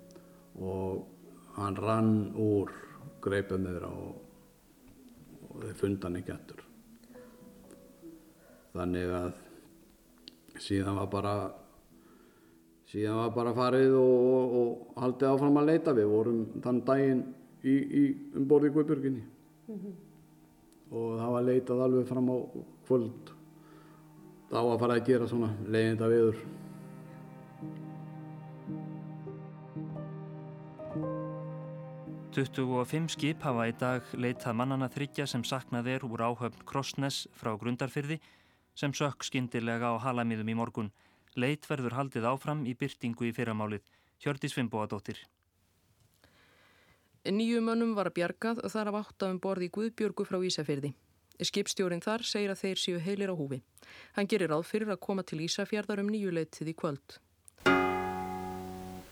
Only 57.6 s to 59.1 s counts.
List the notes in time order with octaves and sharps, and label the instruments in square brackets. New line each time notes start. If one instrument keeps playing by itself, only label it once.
[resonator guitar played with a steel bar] F#2 [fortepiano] F#3 [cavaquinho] G#4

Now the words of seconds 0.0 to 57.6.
Og hann rann úr greipum þeirra og, og þeir funda hann ekki eftir þannig að síðan var bara síðan var bara farið og, og, og haldið áfram að leita. Við vorum þann daginn í, í umborði Guðbjörginni mm -hmm. og það var leitað alveg fram á kvöld. Þá að fara að gera svona leiðinda viður 25 skip hafa í dag leitað mannana þryggja sem saknað er úr áhöfn Krossnes frá Grundarfyrði sem sökk skindilega á halamiðum í morgun. Leit verður haldið áfram í byrtingu í fyrramálið. Hjördis Fimboadóttir. Nýju mönnum var að bjargað og þar af áttafum borði Guðbjörgu frá Ísafyrði. Skipstjórin þar segir að þeir séu heilir á húfi. Hann gerir ráð fyrir að koma til Ísafjörðar um nýju leitið í kvöld.